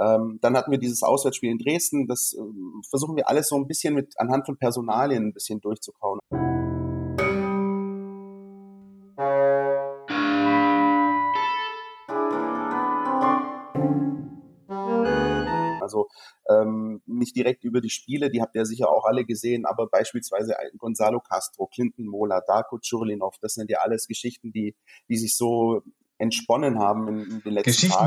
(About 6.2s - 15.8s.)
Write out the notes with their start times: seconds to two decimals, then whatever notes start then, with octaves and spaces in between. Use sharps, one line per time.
6.31 F1 E4 F#5
7.18 G3 D#6 C#7
9.18 C#3
10.10 D4 F5
10.46 B5
11.36 A4
12.08 D4 E4 G#4
12.31 E3 A#3 D4
12.55 A4
12.71 B3
13.05 C4
13.21 D3 D5 C6 C#6
13.75 D3 F3 C4 C#4
14.70 G3
14.86 A#3
15.04 D2 B3 G#4 F#6
15.46 E3 A5 A#5